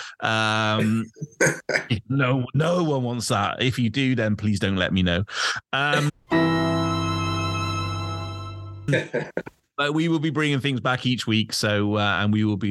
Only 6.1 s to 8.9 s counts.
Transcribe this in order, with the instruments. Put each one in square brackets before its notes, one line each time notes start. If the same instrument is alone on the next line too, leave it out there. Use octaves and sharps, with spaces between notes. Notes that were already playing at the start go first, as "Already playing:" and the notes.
[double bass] G1 [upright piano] C2 E3 A#6 [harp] E4 [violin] C6 E6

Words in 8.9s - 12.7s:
But we will be bringing things back each week so uh, and we will be